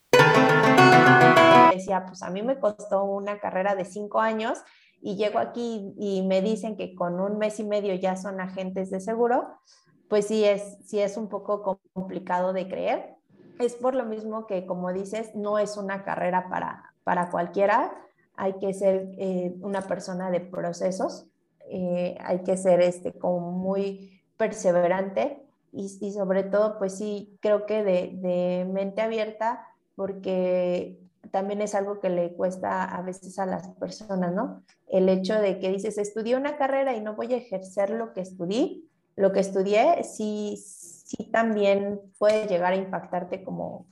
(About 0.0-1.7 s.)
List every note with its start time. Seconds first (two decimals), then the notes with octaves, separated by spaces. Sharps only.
0.13 B4
0.19 D#3 A4
0.34 A3 C4
0.49 D#3
0.63 A3 C4
0.77 C3 F#4
0.92 E3 B3
1.06 C3
1.21 E3 B3
1.36 A2 E4
1.51 F#3 B3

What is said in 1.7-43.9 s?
decía, pues a mí me costó una carrera de cinco años y llego aquí y me dicen que con un mes y medio ya son agentes de seguro, pues sí es, sí es un poco complicado de creer es por lo mismo que, como dices, no es una carrera para, para cualquiera. Hay que ser eh, una persona de procesos, eh, hay que ser este, como muy perseverante y, sobre todo, pues sí, creo que de, de mente abierta, porque también es algo que le cuesta a veces a las personas, ¿no? El hecho de que dices, estudié una carrera y no voy a ejercer lo que estudié, lo que estudié, sí, sí también puede llegar a impactarte como,